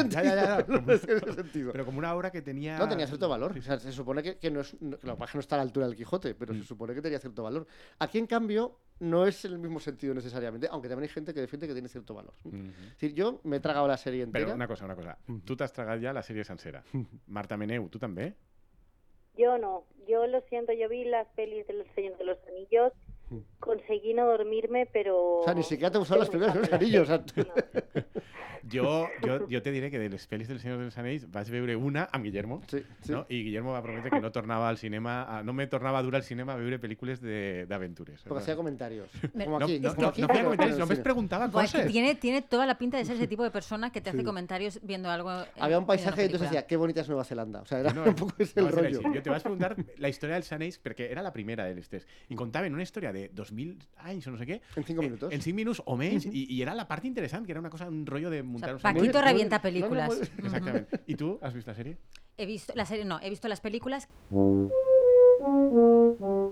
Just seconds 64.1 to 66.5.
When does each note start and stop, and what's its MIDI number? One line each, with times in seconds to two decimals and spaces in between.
64.33 64.62 43
64.71 65.00 72
65.01 65.31 71
65.41 65.64 61
65.72 66.07 58
66.21 66.45 55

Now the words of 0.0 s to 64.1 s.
Sentido, no lo decía en ese sentido. Però com una obra que tenia... No tenía cierto valor. O sea, se supone que, que no es. no- que la página no está a la altura del Quijote, pero se supone que tenía cierto valor. Aquí, en cambio, no es el mismo sentido necesariamente, aunque también hay gente que defiende que tiene cierto valor. Es decir, yo me he tragado la serie entera. Però una cosa, una cosa. Tu t'has tragat ja la sèrie sencera. Marta Meneu, tu també? Yo no, yo lo siento, yo vi las pelis del Señor de los Anillos, conseguí no dormirme, pero... O sea, ni siquiera te gustaron las primeras de los anillos. No. Jo, jo, jo te diré que de les pel·lis del Senyor dels Anells vaig veure una amb Guillermo, Sí, sí. No? i Guillermo va prometre que no tornava al cinema, a, no me tornava a dur al cinema a veure pel·lícules de- d'aventures. Porque hacía comentarios. Me- Como No, aquí. no, como no, aquí, pero es que coses. tiene, tiene toda la pinta de ser ese tipo de persona que te hace comentarios viendo algo. en- Había un paisaje y entonces decía, qué bonita es Nueva Zelanda. O sea, era No, un poco ese no el rollo. Jo te vaig preguntar la història dels anells perquè era la primera de les tres. I contaven una història de 2.000 anys o no sé què. En cinco eh, minutos. En 5 minuts o menys. i, I era la part interessant, que era una cosa, un rollo de O muntar sea, Paquito revienta bien. No, no, películas. muy bien. Exactament. I tu has vist la sèrie? He visto la serie, no, he visto las películas.